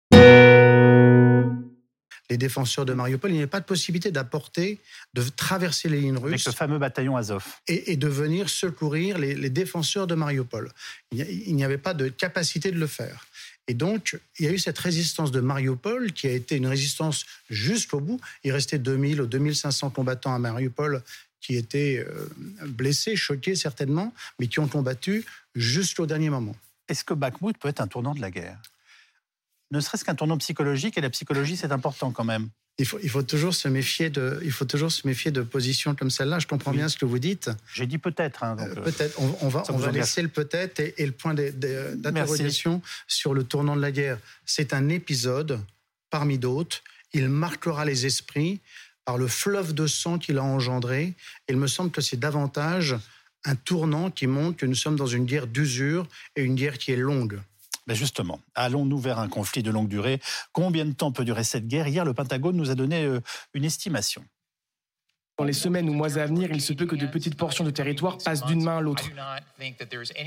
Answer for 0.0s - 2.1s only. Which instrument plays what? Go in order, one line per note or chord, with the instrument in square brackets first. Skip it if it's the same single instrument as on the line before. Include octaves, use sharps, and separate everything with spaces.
[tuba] B2 [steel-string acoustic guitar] B3 A#4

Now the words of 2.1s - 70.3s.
les défenseurs de Mariupol, il n'y avait pas de possibilité d'apporter, de traverser les lignes russes. Avec ce fameux bataillon Azov. Et, et de venir secourir les, les, défenseurs de Mariupol. Il n'y avait pas de capacité de le faire. Et donc, il y a eu cette résistance de Mariupol qui a été une résistance jusqu'au bout. Il restait 2000 ou 2500 combattants à Mariupol qui étaient euh, blessés, choqués certainement, mais qui ont combattu jusqu'au dernier moment. Est-ce que Bakhmut peut être un tournant de la guerre? Ne serait-ce qu'un tournant psychologique, et la psychologie, c'est important quand même. Il faut, il faut, toujours se méfier de, il faut toujours se méfier de positions comme celle-là. Je comprends oui. bien ce que vous dites. J'ai dit peut-être. Hein, euh, peut-être. On, on, va, on va laisser le peut-être et, et, le point d'interrogation sur le tournant de la guerre. C'est un épisode parmi d'autres. Il marquera les esprits par le fleuve de sang qu'il a engendré. Il me semble que c'est davantage un tournant qui montre que nous sommes dans une guerre d'usure et une guerre qui est longue. Ben justement, allons-nous vers un conflit de longue durée? Combien de temps peut durer cette guerre? Hier, le Pentagone nous a donné euh, une estimation. Dans les semaines ou mois à venir, il se peut que de petites portions de territoire passent d'une main à l'autre.